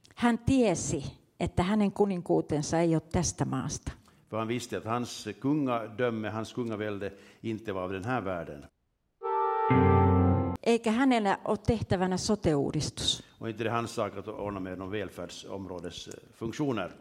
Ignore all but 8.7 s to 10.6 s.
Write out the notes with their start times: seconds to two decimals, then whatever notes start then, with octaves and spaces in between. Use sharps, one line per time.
9.23 G4 A4 A#4
9.70 F#2 C3
10.15 E2 F3